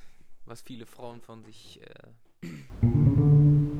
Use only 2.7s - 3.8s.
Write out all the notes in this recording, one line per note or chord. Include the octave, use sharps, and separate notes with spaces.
A#2
D3
C#3
D3